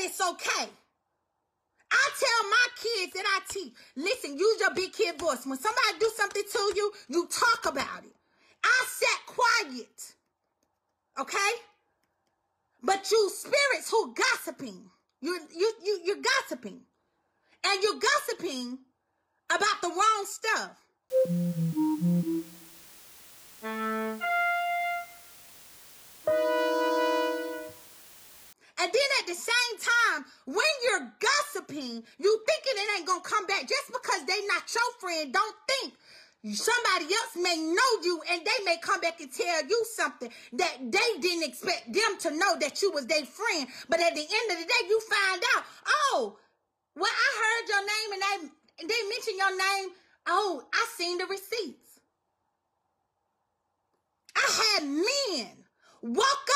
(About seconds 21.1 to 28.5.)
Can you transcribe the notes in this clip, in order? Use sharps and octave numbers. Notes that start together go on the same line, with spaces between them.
C5
F3
E3
D#4
F3
E4
A3
F5
D#4 E4 B4 D#5